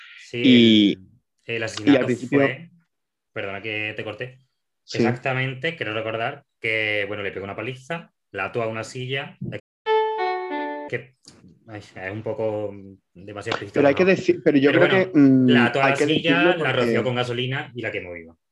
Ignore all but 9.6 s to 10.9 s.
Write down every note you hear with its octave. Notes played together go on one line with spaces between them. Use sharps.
A4
F#4
D4